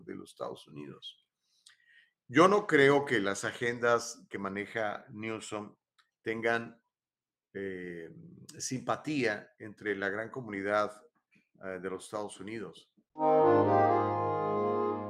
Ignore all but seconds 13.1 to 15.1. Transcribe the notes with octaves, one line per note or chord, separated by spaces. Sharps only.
D#3 C4 D#4
G#2 D4 F4
A#3 D#4 G4
G#2 F4 G#4
D#3
G#2
A#3
G#2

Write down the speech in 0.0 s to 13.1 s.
de los Estados Unidos. Yo no creo que las agendas que maneja Newsom tengan eh, simpatía entre la gran comunidad eh, de los Estados Unidos.